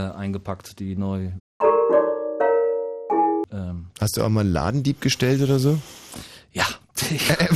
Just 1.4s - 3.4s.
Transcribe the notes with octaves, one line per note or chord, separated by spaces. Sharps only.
G4 A4 A#4 D5 A#5 C6
D#4 F#4 C#5 D5 D6
A#4 C#5 F5 A#5
E4 G#4 G#5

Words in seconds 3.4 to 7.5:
Ähm, Hast du auch mal einen Ladendieb gestellt oder so? ja,